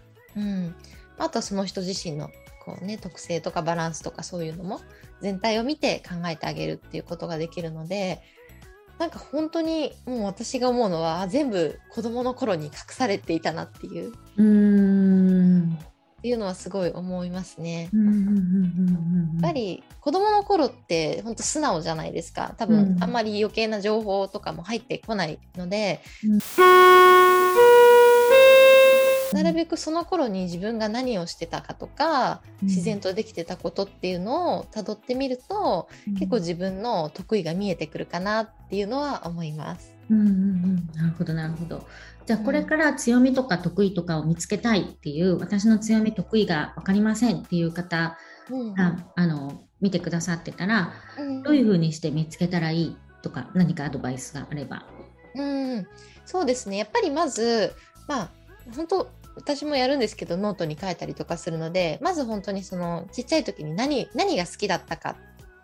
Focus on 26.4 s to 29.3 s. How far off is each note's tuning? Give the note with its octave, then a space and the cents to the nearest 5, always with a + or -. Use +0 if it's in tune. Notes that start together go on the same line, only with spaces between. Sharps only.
F#4 -20
B4 -45
C5 +25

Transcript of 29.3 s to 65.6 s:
なるべくその頃に自分が何をしてたかとか、うん。自然とできてたことっていうのをたどってみると、結構自分の得意が見えてくるかなっていうのは思います。うんうんうんなるほどなるほど。じゃあこれから強みとか得意とかを見つけたいっていう私の強み得意が分かりませんっていう方うんがあの見てくださってたらうんどういうふうにして見つけたらいいとか何かアドバイスがあれば。うん、そうですね。やっぱりまずまあ本当私もやるんですけどノートに書いたりとかするのでまず本当にそのちっちゃい時に何何が好きだったか